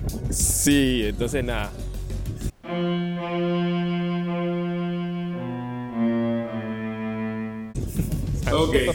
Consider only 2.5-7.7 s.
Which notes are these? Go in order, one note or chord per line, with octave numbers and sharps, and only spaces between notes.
F3
F3
F3
B2
A#2
A2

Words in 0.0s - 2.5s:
Sí, entonces nada.